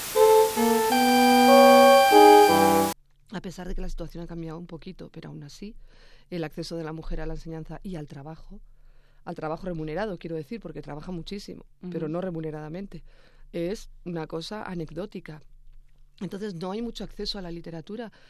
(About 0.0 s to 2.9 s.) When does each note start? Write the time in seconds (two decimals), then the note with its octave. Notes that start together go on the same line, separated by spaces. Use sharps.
0.16 A4 C5
0.57 A#3 A4
0.91 B3 G5
1.49 C#5
2.12 D#4 G#4
2.49 G2 E3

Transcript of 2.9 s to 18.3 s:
A pesar de que la situación ha cambiado un poquito, pero aún así, el acceso de la mujer a la enseñanza y al trabajo, al trabajo remunerado, quiero decir, porque trabaja muchísimo, pero no remuneradamente es una cosa anecdótica. Entonces no hay mucho acceso a la literatura.